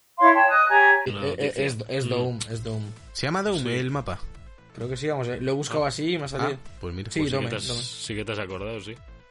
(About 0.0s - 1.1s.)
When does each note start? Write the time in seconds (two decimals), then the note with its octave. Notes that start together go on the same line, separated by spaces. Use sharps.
0.19 E4 C#5 F5 C6
0.35 C#5 G5 A5
0.49 D#5 D#6 F#6
0.69 G4 C#5 G#5 A#5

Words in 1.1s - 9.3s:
una Eh, eh, noticia. es, es Mm. Dome, es Dome. ¿Se llama Dome Sí. el mapa? Creo que sí, vamos, eh, lo he buscado así y me ha salido. Ah, pues mira. Sí, Pues sí, Dome, que te has, sí que te has acordado, sí.